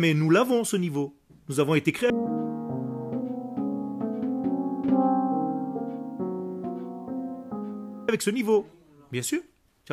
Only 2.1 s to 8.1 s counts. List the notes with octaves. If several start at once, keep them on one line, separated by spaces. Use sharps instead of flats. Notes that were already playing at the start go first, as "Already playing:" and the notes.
Already playing: G#3 A#3 C#4
D#3
C3
B3 C4
G#3 C#4
A3 B3
C4
F#3 C#4
C#4
G3 C4
D#3
A#3
F#3
B3 F4
C4
G#3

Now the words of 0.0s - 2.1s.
mais nous l'avons ce niveau. Nous avons été créés